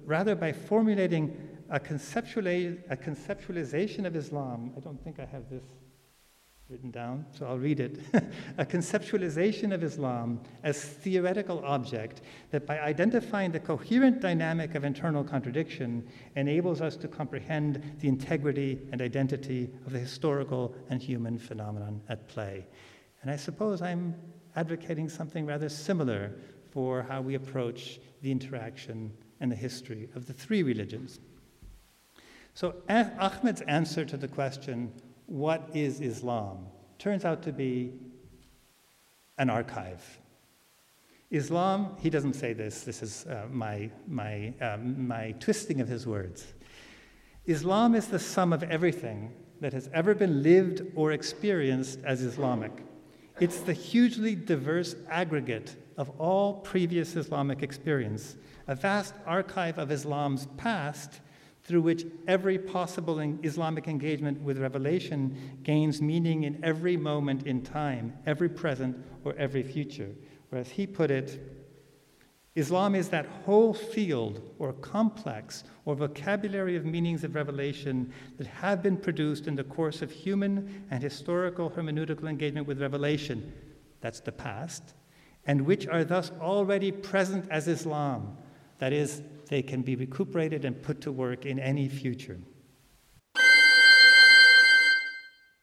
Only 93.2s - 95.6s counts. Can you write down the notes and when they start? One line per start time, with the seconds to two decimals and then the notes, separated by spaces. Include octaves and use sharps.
93.37 G6 C7